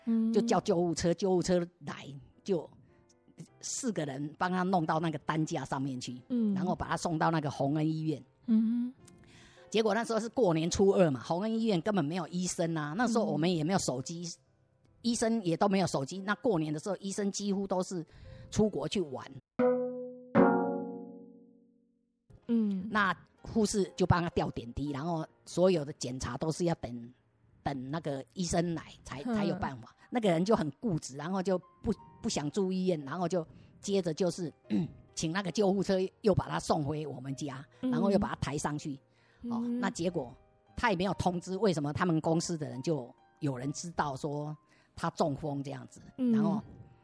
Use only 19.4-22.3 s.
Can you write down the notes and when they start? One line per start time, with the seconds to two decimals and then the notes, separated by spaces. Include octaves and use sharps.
19.59 B3
20.35 F#3 A#3 C4 C#4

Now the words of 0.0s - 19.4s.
就叫救护车，救护车来就四个人帮他弄到那个担架上面去。嗯。然后把他送到那个洪恩医院。嗯。结果那时候是过年初二嘛，洪恩医院根本没有医生啊。那时候我们也没有手机。医生也都没有手机。那过年的时候，医生几乎都是出国去玩。